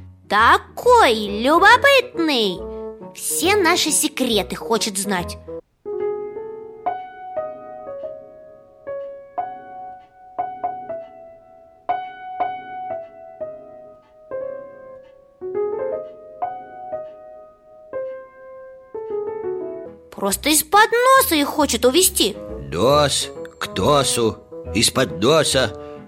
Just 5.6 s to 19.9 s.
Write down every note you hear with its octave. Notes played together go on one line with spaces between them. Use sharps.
G#4
F#4
G#4
A4
F#5
D#5
C#5
D#5
C#5
F#5
F#5
F#5
E5
F#5
F#5
E5
D#5
C5
C#5
F#4
G#4
A4
C5
D#5
F#5
D#5
C5
A4
G#4
A4
F#4
E4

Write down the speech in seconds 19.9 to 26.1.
Просто из-под носа их хочет увести. Нос к носу, из-под носа